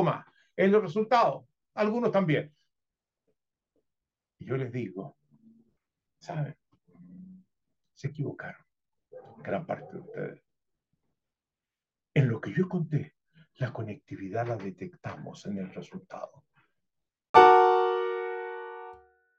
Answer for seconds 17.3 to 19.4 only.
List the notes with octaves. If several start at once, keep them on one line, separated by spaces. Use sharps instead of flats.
F#4 A#4 F#5 A5 D6